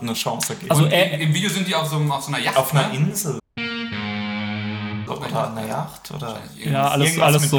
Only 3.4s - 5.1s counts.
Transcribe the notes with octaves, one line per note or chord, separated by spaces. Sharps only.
A#3
G#2